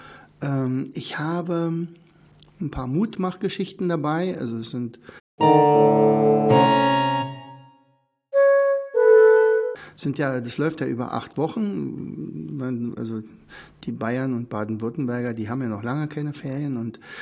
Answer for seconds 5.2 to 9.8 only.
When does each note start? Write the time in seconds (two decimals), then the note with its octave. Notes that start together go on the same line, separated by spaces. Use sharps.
5.41 D3 D#3 D5 A#5
5.74 A2
6.50 C3 C#4 A#5
8.34 C#5
8.95 A4 B4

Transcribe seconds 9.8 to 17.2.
sind ja, das läuft ja über acht Wochen. Also die Bayern und Baden-Württemberger, die haben ja noch lange keine Ferien und